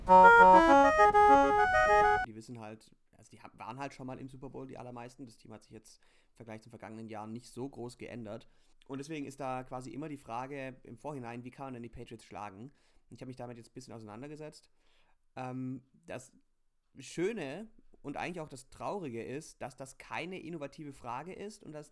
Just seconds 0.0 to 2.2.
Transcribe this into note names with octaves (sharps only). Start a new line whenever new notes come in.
F#3
A#4
F#3
E4
C#4
D#5
G#4
G#4
C#4
G#4
F#5
D#5
G#4
F#5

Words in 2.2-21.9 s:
Die wissen halt, also die waren halt schon mal im Super Bowl, die allermeisten. Das Team hat sich jetzt im Vergleich zum vergangenen Jahr nicht so groß geändert. Und deswegen ist da quasi immer die Frage im Vorhinein, wie kann man denn die Patriots schlagen? Und ich habe mich damit jetzt ein bisschen auseinandergesetzt. Ähm, das Schöne und eigentlich auch das Traurige ist, dass das keine innovative Frage ist und dass es